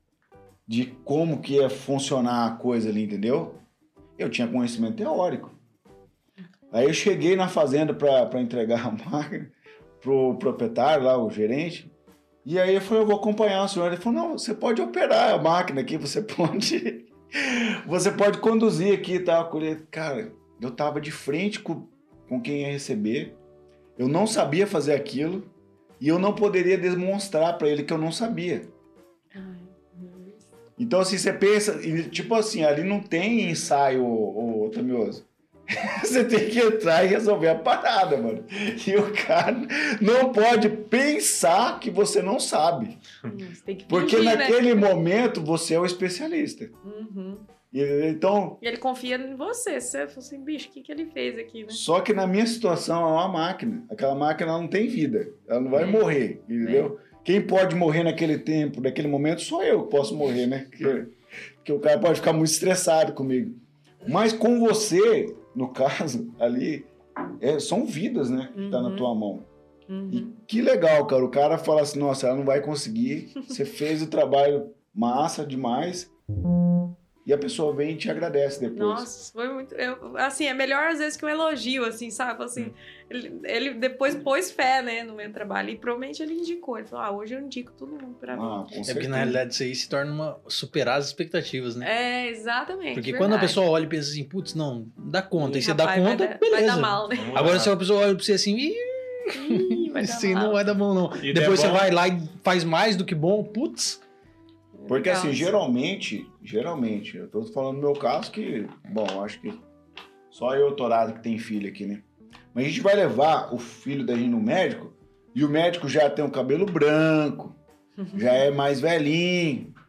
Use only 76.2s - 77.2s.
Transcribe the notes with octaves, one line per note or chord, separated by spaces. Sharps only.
G#2
F2
F3